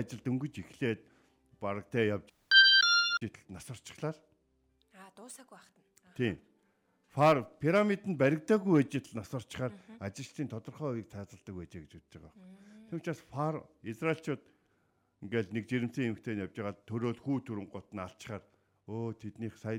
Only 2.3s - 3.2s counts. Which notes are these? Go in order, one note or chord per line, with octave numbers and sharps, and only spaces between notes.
G6
F6